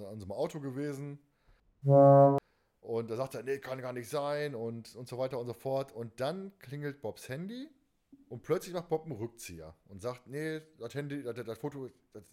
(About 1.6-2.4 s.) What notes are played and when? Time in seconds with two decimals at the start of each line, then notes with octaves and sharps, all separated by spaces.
1.84 C#3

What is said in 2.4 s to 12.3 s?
Und da sagt er, nee, kann gar nicht sein und, und so weiter und so fort. Und dann klingelt Bobs Handy und plötzlich macht Bob einen Rückzieher und sagt, nee, das Handy, das, das Foto, das